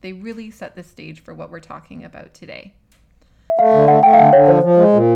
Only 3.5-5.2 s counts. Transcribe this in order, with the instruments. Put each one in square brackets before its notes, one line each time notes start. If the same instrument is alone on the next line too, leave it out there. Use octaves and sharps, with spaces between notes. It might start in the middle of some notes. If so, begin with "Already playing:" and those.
Already playing: [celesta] E5
[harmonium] A3 [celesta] F5
[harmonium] D3
[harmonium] A3 [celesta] F#5
[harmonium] A3 [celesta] G5
[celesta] F5
[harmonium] D3 [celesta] F#5
[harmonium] D3 [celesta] C#5
[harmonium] F3 [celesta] C5
[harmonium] F3
G#3
A#2